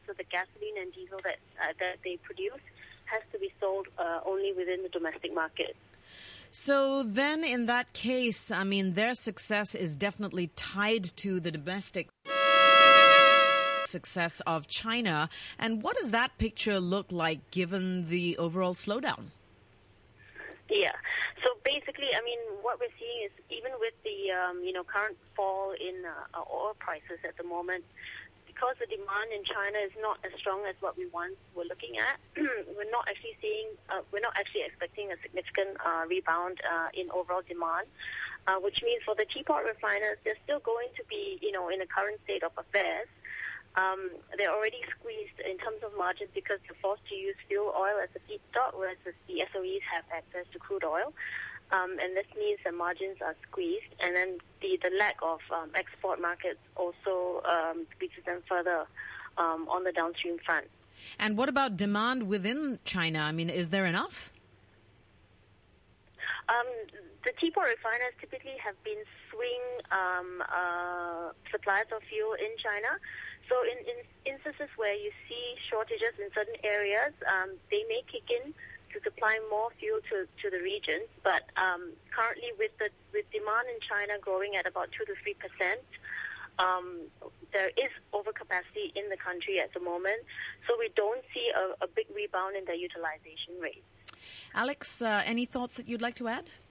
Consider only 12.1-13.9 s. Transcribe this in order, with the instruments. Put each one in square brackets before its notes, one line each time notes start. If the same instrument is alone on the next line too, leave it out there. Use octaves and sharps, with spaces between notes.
[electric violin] C#5 E5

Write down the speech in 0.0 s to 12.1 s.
So the gasoline and diesel that uh, that they produce has to be sold uh, only within the domestic market. So then, in that case, I mean, their success is definitely tied to the domestic